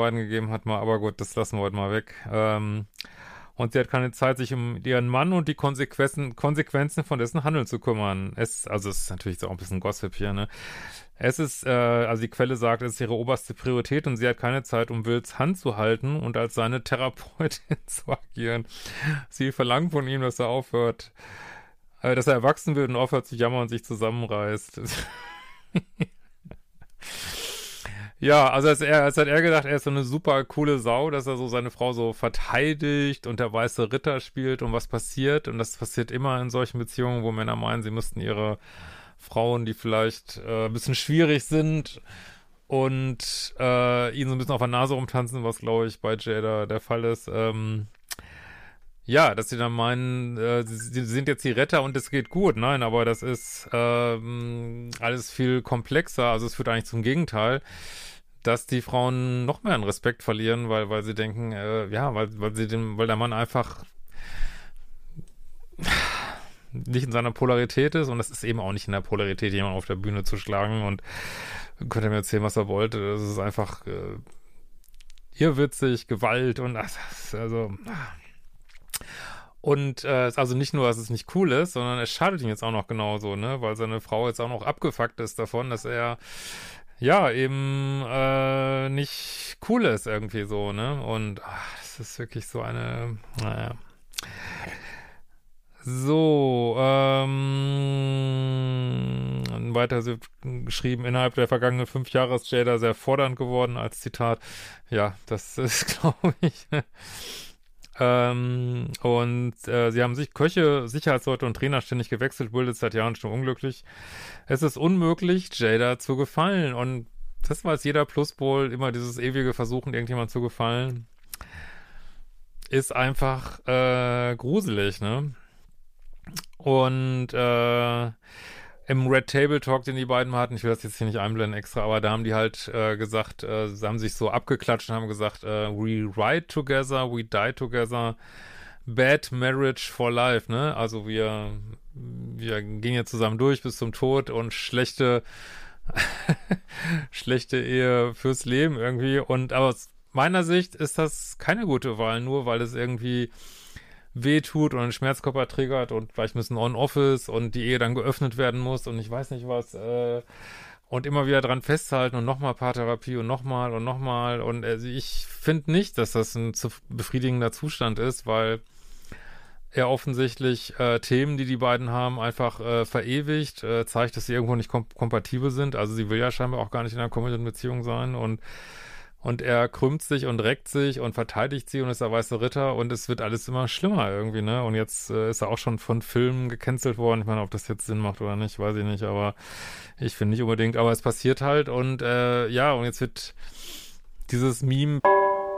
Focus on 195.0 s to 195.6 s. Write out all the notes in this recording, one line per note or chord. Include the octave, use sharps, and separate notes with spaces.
G4 D5 G5 B5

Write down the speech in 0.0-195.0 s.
beiden gegeben hat. Mal, aber gut, das lassen wir heute mal weg. Ähm, und sie hat keine Zeit, sich um ihren Mann und die Konsequenzen, Konsequenzen von dessen Handeln zu kümmern. Es, also es ist natürlich auch ein bisschen Gossip hier, ne? Es ist, äh, also die Quelle sagt, es ist ihre oberste Priorität und sie hat keine Zeit, um Wills Hand zu halten und als seine Therapeutin zu agieren. Sie verlangt von ihm, dass er aufhört, äh, dass er erwachsen wird und aufhört zu jammern und sich zusammenreißt. Ja, also als er, als hat er gedacht, er ist so eine super coole Sau, dass er so seine Frau so verteidigt und der weiße Ritter spielt und was passiert. Und das passiert immer in solchen Beziehungen, wo Männer meinen, sie müssten ihre Frauen, die vielleicht äh, ein bisschen schwierig sind und äh, ihnen so ein bisschen auf der Nase rumtanzen, was glaube ich bei Jada der Fall ist. Ähm, ja, dass sie dann meinen, äh, sie, sind jetzt die Retter und es geht gut. Nein, aber das ist ähm, alles viel komplexer. Also es führt eigentlich zum Gegenteil dass die Frauen noch mehr an Respekt verlieren, weil, weil sie denken, äh, ja, weil, weil sie den, weil der Mann einfach nicht in seiner Polarität ist und das ist eben auch nicht in der Polarität, jemanden auf der Bühne zu schlagen und könnt ihr mir erzählen, was er wollte. Das ist einfach äh, irrwitzig, Gewalt und also und äh, also nicht nur, dass es nicht cool ist, sondern es schadet ihm jetzt auch noch genauso, ne, weil seine Frau jetzt auch noch abgefuckt ist davon, dass er ja, eben äh, nicht cool ist irgendwie so, ne? Und ach, das ist wirklich so eine, naja. So, ähm, weiter geschrieben, innerhalb der vergangenen fünf Jahre ist Jada sehr fordernd geworden als Zitat. Ja, das ist, glaube ich? Ähm, und äh, sie haben sich Köche, Sicherheitsleute und Trainer ständig gewechselt, bildet seit Jahren schon unglücklich. Es ist unmöglich, Jada zu gefallen. Und das weiß jeder Plusbowl, immer dieses ewige Versuchen, irgendjemand zu gefallen, ist einfach äh, gruselig, ne? Und äh, im Red Table Talk, den die beiden hatten, ich will das jetzt hier nicht einblenden extra, aber da haben die halt äh, gesagt, äh, sie haben sich so abgeklatscht und haben gesagt, äh, we ride together, we die together, bad marriage for life, ne? Also wir, wir gehen jetzt zusammen durch bis zum Tod und schlechte, schlechte Ehe fürs Leben irgendwie. Und aber aus meiner Sicht ist das keine gute Wahl, nur weil es irgendwie wehtut und einen Schmerzkörper triggert und vielleicht müssen On-Office und die Ehe dann geöffnet werden muss und ich weiß nicht was, äh, und immer wieder dran festhalten und nochmal Paartherapie und nochmal und nochmal und also ich finde nicht, dass das ein zu befriedigender Zustand ist, weil er offensichtlich äh, Themen, die die beiden haben, einfach äh, verewigt, äh, zeigt, dass sie irgendwo nicht kom kompatibel sind. Also sie will ja scheinbar auch gar nicht in einer kommenden Beziehung sein und und er krümmt sich und reckt sich und verteidigt sie und ist der weiße Ritter und es wird alles immer schlimmer irgendwie, ne? Und jetzt äh, ist er auch schon von Filmen gecancelt worden. Ich meine, ob das jetzt Sinn macht oder nicht, weiß ich nicht, aber ich finde nicht unbedingt, aber es passiert halt und äh, ja, und jetzt wird dieses Meme